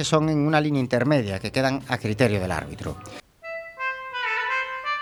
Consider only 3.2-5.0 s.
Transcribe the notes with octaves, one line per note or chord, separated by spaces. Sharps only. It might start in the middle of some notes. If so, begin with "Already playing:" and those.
E5
C5
B4
A4
B4
C5
D5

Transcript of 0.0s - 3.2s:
que son en una línea intermedia, que quedan a criterio del árbitro.